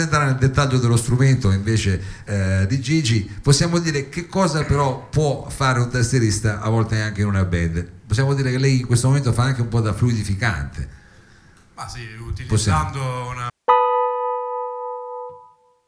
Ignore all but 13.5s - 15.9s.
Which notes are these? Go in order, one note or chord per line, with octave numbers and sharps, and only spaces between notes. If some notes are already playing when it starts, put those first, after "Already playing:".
B4 A5 B5 D#6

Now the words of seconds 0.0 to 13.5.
entrare nel dettaglio dello strumento invece eh, di Gigi, possiamo dire che cosa però può fare un tastierista a volte anche in una band. Possiamo dire che lei in questo momento fa anche un po' da fluidificante. Ma sì, utilizzando una